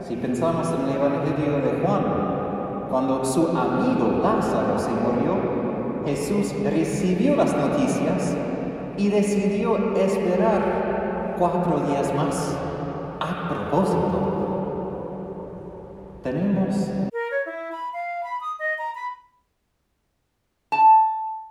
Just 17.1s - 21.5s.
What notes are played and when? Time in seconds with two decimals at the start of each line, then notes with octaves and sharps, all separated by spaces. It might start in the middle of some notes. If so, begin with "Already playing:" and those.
17.13 A#4
17.31 C#5
17.46 E4
17.72 B5
17.93 F5
18.24 B5
18.41 D#6
18.59 D#5
18.78 A#5
18.95 B5
20.72 A5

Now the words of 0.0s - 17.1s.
Si pensamos en el Evangelio de Juan, cuando su amigo Lázaro se murió, Jesús recibió las noticias y decidió esperar cuatro días más a propósito. Tenemos